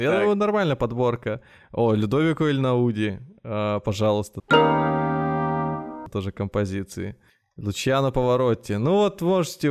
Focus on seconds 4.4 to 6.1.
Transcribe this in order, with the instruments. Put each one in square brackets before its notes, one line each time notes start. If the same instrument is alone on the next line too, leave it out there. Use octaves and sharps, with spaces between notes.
[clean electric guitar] D#2 C#4 [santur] B3 D#4 F5 [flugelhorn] G4 [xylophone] A#4 F6